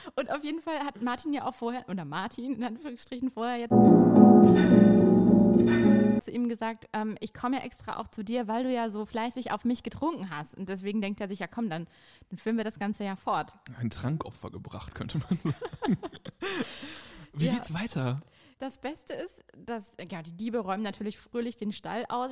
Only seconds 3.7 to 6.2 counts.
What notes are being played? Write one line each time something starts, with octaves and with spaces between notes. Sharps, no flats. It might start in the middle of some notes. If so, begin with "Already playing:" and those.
Already playing: A#1 A#2 G#3 B3
A#1
A#2 G#3 B3
B1
A#2 G#3
B1
A#2 G#3
A#2
G#3 C#4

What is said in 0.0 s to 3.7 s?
Und auf jeden Fall hat Martin ja auch vorher, oder Martin in Anführungsstrichen vorher ja